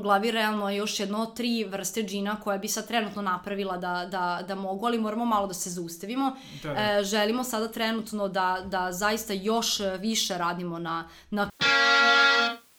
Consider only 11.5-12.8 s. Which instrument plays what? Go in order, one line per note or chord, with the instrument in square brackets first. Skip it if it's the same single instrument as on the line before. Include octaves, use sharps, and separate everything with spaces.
[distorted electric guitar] A#3 [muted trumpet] C#4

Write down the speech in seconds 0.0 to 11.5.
glavi realno još jedno tri vrste džina koje bi sad trenutno napravila da, da, da mogu, ali moramo malo da se zaustavimo. Da, da. E, želimo sada trenutno da, da zaista još više radimo na, na